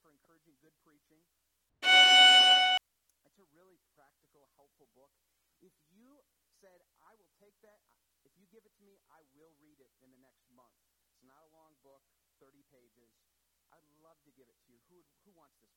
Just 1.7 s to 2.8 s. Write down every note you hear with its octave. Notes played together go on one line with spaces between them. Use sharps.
F#5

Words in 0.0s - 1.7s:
for encouraging good preaching.